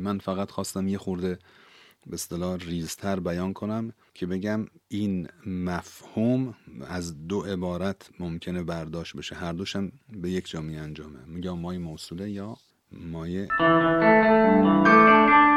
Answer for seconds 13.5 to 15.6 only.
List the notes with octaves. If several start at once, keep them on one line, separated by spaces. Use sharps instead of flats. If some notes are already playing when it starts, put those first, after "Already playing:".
Already playing: E6 A6
E3
E3
A3
A3
G2
E3
A3 D6 G6
D4
D4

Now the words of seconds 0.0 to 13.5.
من فقط خواستم یه خورده به اصطلاح ریزتر بیان کنم که بگم این مفهوم از دو عبارت ممکنه برداشت بشه. هر دوشم به یک جا می انجامه میگم مای موصوله یا مایه